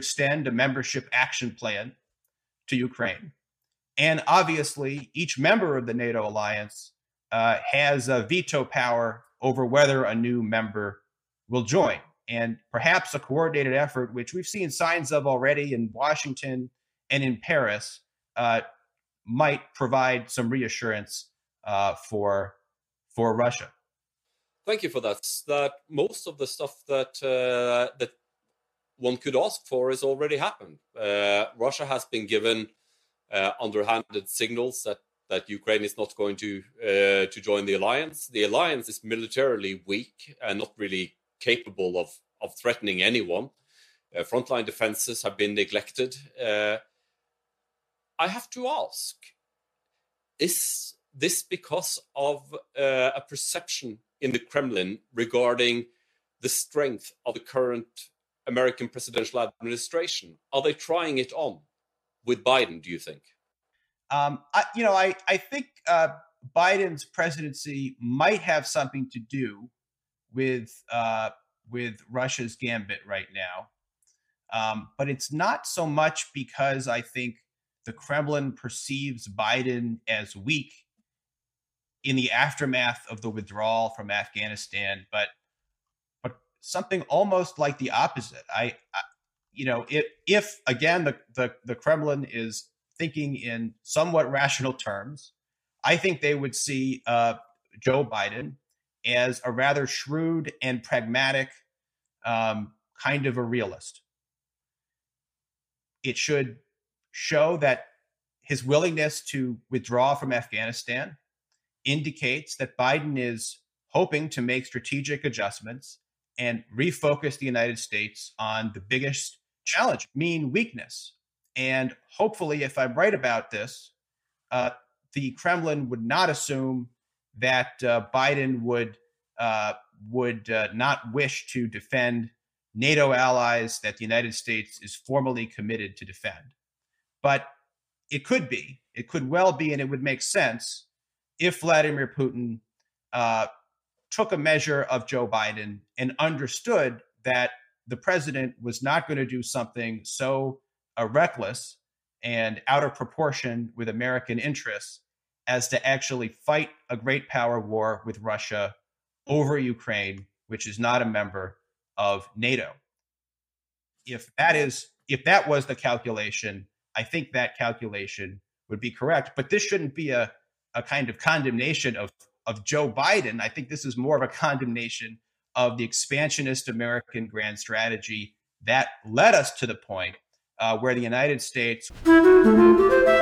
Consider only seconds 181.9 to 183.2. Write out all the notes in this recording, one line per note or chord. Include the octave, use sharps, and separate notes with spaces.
E4
F#4
A3
F4
G4
C5
E5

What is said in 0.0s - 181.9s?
extend a membership action plan to Ukraine. And obviously, each member of the NATO alliance uh, has a veto power over whether a new member will join. And perhaps a coordinated effort, which we've seen signs of already in Washington and in Paris, uh, might provide some reassurance uh, for for Russia. Thank you for that. That most of the stuff that uh, that one could ask for has already happened. Uh, Russia has been given uh, underhanded signals that that Ukraine is not going to uh, to join the alliance. The alliance is militarily weak and not really capable of of threatening anyone. Uh, frontline defenses have been neglected. Uh, I have to ask: Is this because of uh, a perception in the Kremlin regarding the strength of the current American presidential administration? Are they trying it on with Biden? Do you think? Um, I, you know, I I think uh, Biden's presidency might have something to do with uh, with Russia's gambit right now, um, but it's not so much because I think the Kremlin perceives Biden as weak in the aftermath of the withdrawal from Afghanistan, but but something almost like the opposite. I, I you know, if, if again the, the the Kremlin is thinking in somewhat rational terms, I think they would see uh, Joe Biden as a rather shrewd and pragmatic um, kind of a realist. It should show that his willingness to withdraw from Afghanistan indicates that Biden is hoping to make strategic adjustments and refocus the United States on the biggest challenge, mean weakness, and hopefully, if I'm right about this, uh, the Kremlin would not assume that uh, Biden would uh, would uh, not wish to defend NATO allies that the United States is formally committed to defend. But it could be, it could well be, and it would make sense if Vladimir Putin uh, took a measure of Joe Biden and understood that the president was not going to do something so uh, reckless and out of proportion with American interests as to actually fight a great power war with Russia over Ukraine, which is not a member of NATO. If that is if that was the calculation, I think that calculation would be correct. But this shouldn't be a, a kind of condemnation of, of Joe Biden. I think this is more of a condemnation of the expansionist American grand strategy that led us to the point uh, where the United States